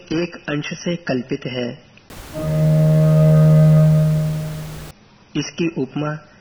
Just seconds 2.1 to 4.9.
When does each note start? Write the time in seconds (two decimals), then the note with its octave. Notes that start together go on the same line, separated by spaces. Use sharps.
2.34 D#2 D#3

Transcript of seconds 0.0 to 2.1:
एक अंश से कल्पित है।